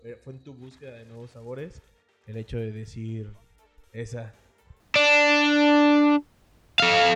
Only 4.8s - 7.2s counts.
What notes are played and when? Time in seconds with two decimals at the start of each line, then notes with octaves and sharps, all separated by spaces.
4.96 D4
6.80 A4 F5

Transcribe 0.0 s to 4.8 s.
fue en tu búsqueda de nuevos sabores el hecho de decir esa?